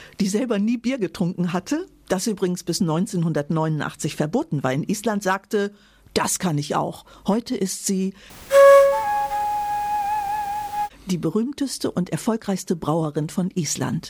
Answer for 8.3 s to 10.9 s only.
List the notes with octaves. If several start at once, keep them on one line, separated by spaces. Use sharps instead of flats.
C#5
A5
G#5
G#5
G#5